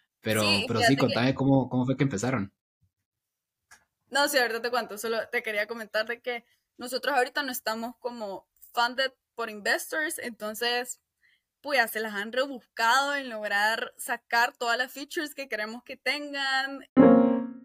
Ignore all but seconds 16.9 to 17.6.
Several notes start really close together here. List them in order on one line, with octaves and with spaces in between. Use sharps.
C4 C#4 A#3